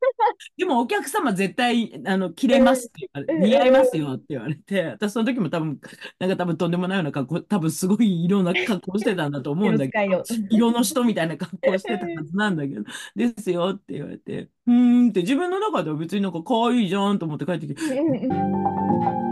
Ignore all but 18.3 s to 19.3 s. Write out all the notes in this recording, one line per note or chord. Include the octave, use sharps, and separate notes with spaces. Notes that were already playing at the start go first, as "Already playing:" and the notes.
Already playing: G2 D3 F3 G5
A5
G5
A5
A#2 F3 G#5
G5